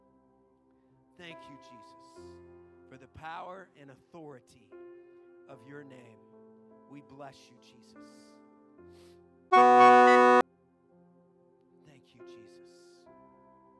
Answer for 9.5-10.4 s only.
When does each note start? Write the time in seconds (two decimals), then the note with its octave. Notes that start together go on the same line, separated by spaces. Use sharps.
9.52 F#4 C#6
9.57 B3
9.80 C#6
10.07 B5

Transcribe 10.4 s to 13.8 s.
Thank you, Jesus.